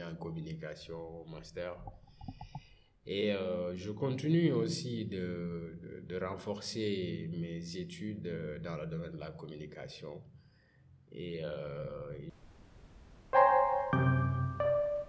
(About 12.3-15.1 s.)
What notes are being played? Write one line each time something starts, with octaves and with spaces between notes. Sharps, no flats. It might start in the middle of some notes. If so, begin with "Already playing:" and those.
C5 C#5 G5 G#5 A#5 C6
F#2 C3 D6 G6
D5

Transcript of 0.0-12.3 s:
en communication, master. Et euh, je continue aussi de, de, renforcer mes études dans le domaine de la communication. Et, euh,